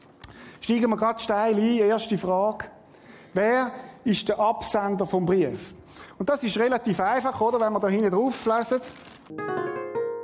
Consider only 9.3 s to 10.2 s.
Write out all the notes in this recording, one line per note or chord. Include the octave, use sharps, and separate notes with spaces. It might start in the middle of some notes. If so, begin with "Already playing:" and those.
Already playing: G#2 D#3
G#4
F#4
F4
C#5
C5
A#4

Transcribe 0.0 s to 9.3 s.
Steigen wir gerade steil ein, erste Frage. Wer ist der Absender vom Brief? Und das ist relativ einfach, oder? Wenn wir da hinten drauf lesen.